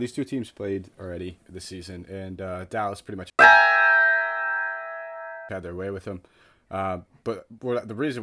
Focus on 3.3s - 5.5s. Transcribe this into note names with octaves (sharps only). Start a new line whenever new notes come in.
E5 G5 G#5 A#5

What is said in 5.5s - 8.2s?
had their way with them. Uh, but the reason